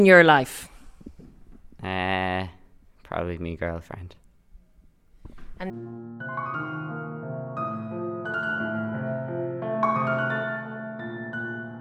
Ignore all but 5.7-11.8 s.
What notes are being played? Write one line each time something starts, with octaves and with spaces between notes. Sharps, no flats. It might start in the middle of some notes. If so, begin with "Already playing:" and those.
Already playing: A#2
A#2
C3 F#6
C6
C#6
D#6
D#3 F6
A#3
C3
A2 D#6
F3
A3 F#6
F6
F#6
A2
C3
F3
A3
C#6
C3 D#6
F6
F#6
A3 A6
A3
A#2 A6
A#2 F#6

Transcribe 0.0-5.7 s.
your life? Uh, probably my girlfriend. And